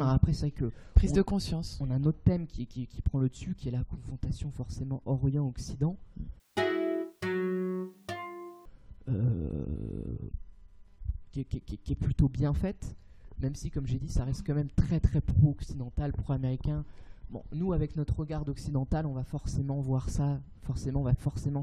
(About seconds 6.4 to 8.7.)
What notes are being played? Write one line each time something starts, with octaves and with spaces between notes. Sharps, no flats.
E4 F#4 G#4
F#3
F4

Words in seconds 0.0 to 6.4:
Alors après, c'est que Prise on- de conscience. on a un autre thème qui, qui, qui prend le dessus, qui est la confrontation forcément Orient-Occident,